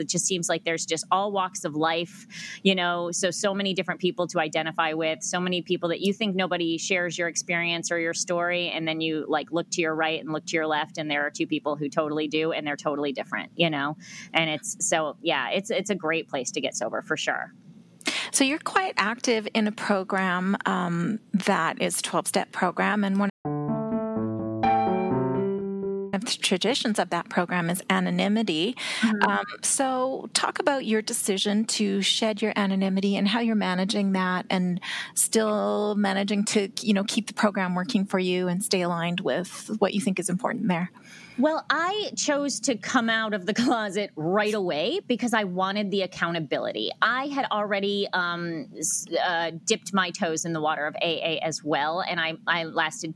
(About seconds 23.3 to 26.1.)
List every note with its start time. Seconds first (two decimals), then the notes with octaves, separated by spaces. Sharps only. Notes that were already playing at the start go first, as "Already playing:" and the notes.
23.45 D3
23.68 A3
23.92 A3
24.16 A2
24.39 A2
24.63 A3 G5
24.87 F#3
25.11 C3
25.34 G3
25.58 G3
25.82 G3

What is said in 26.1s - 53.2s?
of the traditions of that program is anonymity. Mm-hmm. Um, so talk about your decision to shed your anonymity and how you're managing that, and still managing to you know keep the program working for you and stay aligned with what you think is important there. Well, I chose to come out of the closet right away because I wanted the accountability. I had already um, uh, dipped my toes in the water of AA as well, and I, I, lasted